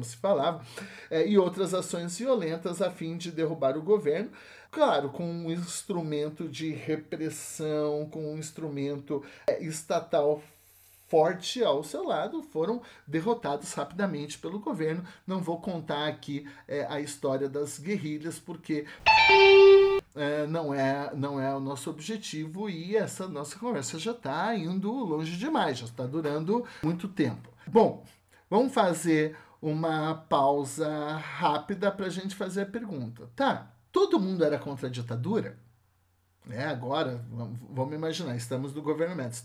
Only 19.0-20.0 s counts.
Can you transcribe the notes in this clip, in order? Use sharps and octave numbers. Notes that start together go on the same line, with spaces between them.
A5
G5
G4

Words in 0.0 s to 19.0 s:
se falava, é, e outras ações violentas a fim de derrubar o governo. Claro, com um instrumento de repressão, com um instrumento é, estatal forte ao seu lado, foram derrotados rapidamente pelo governo. Não vou contar aqui é, a história das guerrilhas, porque